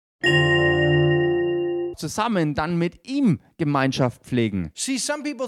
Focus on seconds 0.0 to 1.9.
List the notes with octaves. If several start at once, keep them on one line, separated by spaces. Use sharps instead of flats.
F2 D3 F4 G4 C5 A#6 F7